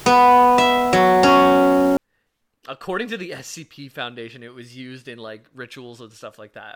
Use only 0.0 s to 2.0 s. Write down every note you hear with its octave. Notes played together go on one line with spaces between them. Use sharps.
B3
E5
F#3
C#4